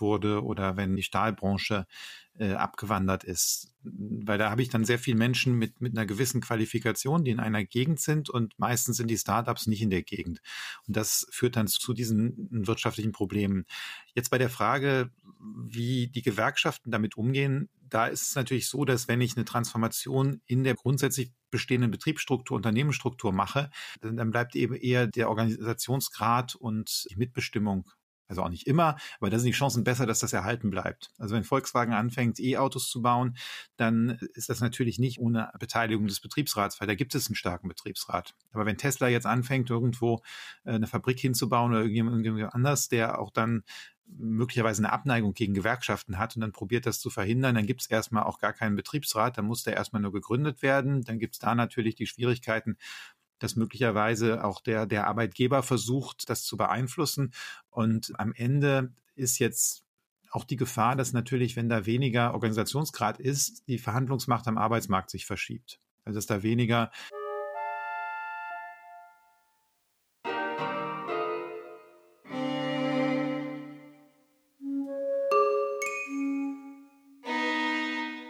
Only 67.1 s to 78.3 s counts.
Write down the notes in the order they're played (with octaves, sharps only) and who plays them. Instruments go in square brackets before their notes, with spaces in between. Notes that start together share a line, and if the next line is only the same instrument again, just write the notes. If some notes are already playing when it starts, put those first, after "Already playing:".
[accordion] G#4 D5
F5 A5
[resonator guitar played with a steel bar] A#3 D#4 G4 G#4 A#4 D5
D#3 G3 C4 A#4 D5
F4 A4 B4 D5 D#5
[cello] D3 C4
[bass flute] C#4
C#5
[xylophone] G#4 [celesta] D6
[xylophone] C#7 D#7
[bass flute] C#4
[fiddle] B3 D#4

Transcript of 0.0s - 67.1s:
wurde oder wenn die Stahlbranche äh, abgewandert ist. Weil da habe ich dann sehr viele Menschen mit, mit einer gewissen Qualifikation, die in einer Gegend sind und meistens sind die Startups nicht in der Gegend. Und das führt dann zu diesen wirtschaftlichen Problemen. Jetzt bei der Frage, wie die Gewerkschaften damit umgehen, da ist es natürlich so, dass wenn ich eine Transformation in der grundsätzlich bestehenden Betriebsstruktur, Unternehmensstruktur mache, dann, dann bleibt eben eher der Organisationsgrad und die Mitbestimmung also auch nicht immer, aber da sind die Chancen besser, dass das erhalten bleibt. Also wenn Volkswagen anfängt, E-Autos zu bauen, dann ist das natürlich nicht ohne Beteiligung des Betriebsrats, weil da gibt es einen starken Betriebsrat. Aber wenn Tesla jetzt anfängt, irgendwo äh, eine Fabrik hinzubauen oder irgendjemand anders, der auch dann möglicherweise eine Abneigung gegen Gewerkschaften hat und dann probiert das zu verhindern, dann gibt es erstmal auch gar keinen Betriebsrat, dann muss der erstmal nur gegründet werden. Dann gibt es da natürlich die Schwierigkeiten, dass möglicherweise auch der, der Arbeitgeber versucht, das zu beeinflussen. Und am Ende ist jetzt auch die Gefahr, dass natürlich, wenn da weniger Organisationsgrad ist, die Verhandlungsmacht am Arbeitsmarkt sich verschiebt. Also dass da weniger